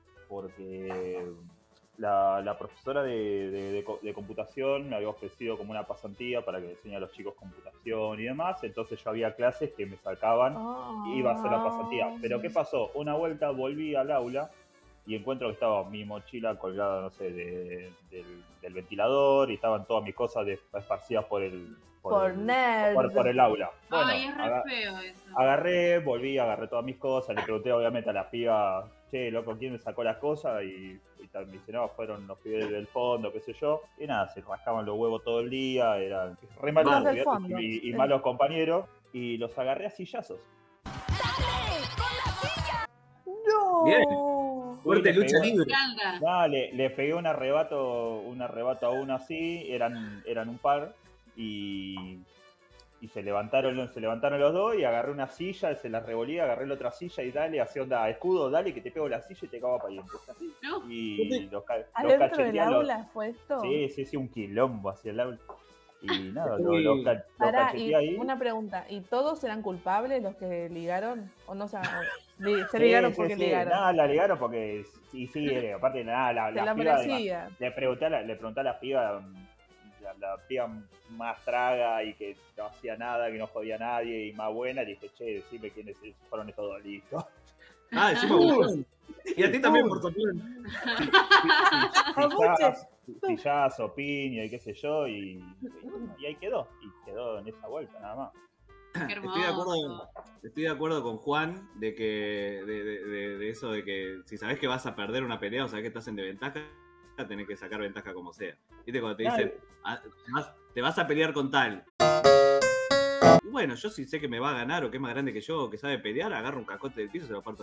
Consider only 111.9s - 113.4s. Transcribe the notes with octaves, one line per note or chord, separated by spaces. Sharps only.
D#3 F4
C#3 C#4
C5
C#4
F2 A#2 E3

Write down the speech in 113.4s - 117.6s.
Y bueno, yo si sé que me va a ganar o que es más grande que yo o que sabe pelear, agarro un cacote del piso y se lo parto